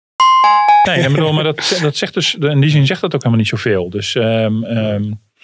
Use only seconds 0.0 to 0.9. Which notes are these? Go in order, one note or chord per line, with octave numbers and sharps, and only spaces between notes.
C6
G#5
G#5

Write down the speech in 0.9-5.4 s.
Nee, ik bedoel, maar dat, dat zegt dus, in die zin zegt dat ook helemaal niet zoveel. Dus, ehm, ehm,